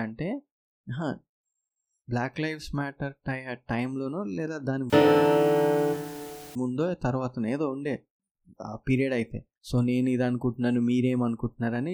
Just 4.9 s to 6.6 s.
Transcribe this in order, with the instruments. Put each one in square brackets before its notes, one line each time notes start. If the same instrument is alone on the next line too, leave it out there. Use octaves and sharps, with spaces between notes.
[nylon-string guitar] D3 E3 C4 D4 D#4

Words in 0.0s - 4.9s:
అంటే బ్లాక్ లైవ్స్ మ్యాటర్ టై టైంలోనో లేదా దానికి